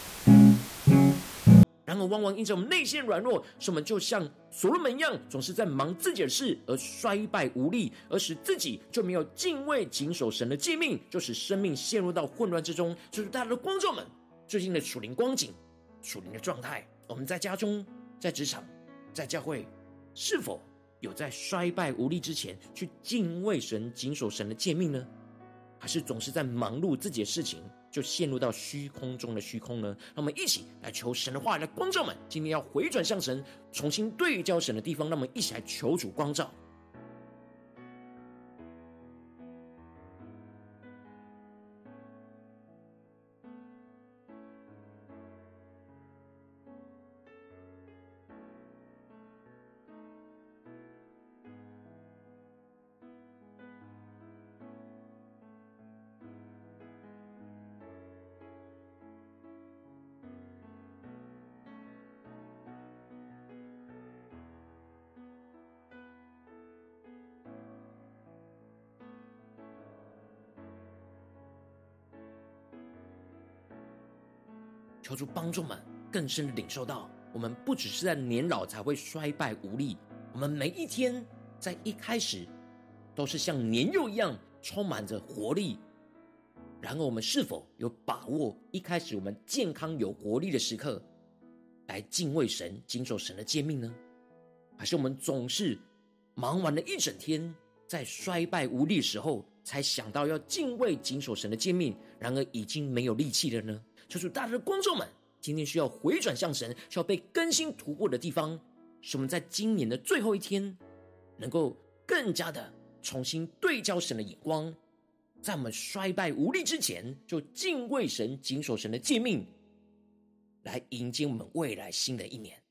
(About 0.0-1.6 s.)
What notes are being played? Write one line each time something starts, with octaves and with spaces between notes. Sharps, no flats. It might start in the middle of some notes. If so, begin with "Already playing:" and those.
B2 G#3 C#4
C#3 F#3 C#4
A#2 F3 G#3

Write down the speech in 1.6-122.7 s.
然而，往往因着我们内心软弱，使我们就像所罗门一样，总是在忙自己的事而衰败无力，而使自己就没有敬畏、谨守神的诫命，就使生命陷入到混乱之中。就是大家的观众们最近的属灵光景、属灵的状态，我们在家中、在职场、在教会，是否？有在衰败无力之前去敬畏神、谨守神的诫命呢？还是总是在忙碌自己的事情，就陷入到虚空中的虚空呢？那我们一起来求神的话，来光照们。今天要回转向神，重新对焦神的地方，那我们一起来求主光照。求主帮助们更深的领受到，我们不只是在年老才会衰败无力，我们每一天在一开始都是像年幼一样充满着活力。然而，我们是否有把握一开始我们健康有活力的时刻，来敬畏神、谨守神的诫命呢？还是我们总是忙完了一整天，在衰败无力的时候，才想到要敬畏、谨守神的诫命，然而已经没有力气了呢？求主大家的观众们，今天需要回转向神，需要被更新突破的地方，是我们在今年的最后一天，能够更加的重新对焦神的眼光，在我们衰败无力之前，就敬畏神、谨守神的诫命，来迎接我们未来新的一年。